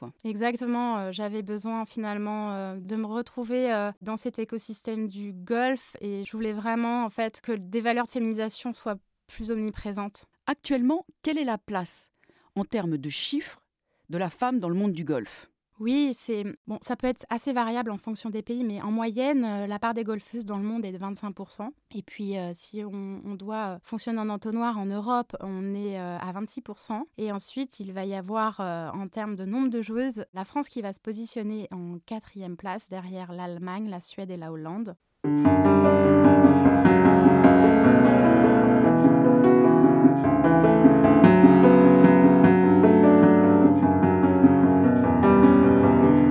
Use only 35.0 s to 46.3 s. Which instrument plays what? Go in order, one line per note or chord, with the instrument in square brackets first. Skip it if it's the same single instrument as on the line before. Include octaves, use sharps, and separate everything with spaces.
[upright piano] D3
F#2
G3
D4
D3
F#2
C#3
C#2
F#3
C#2
C#3
C#2
A3
B2
C#4
E4
A3
B2
E3
C#3
B3
F#4
E3
C#3
C#3
D2
E3
A3
C#3
D2
F#3
C#3
B3
C#3
F#3
C#3
F#3
G2
A3
D4
F#3
G2
C#3
F#2
F#3
C#4
C#3
F#2
B2
E2
G3
C#4
B2
E2
D3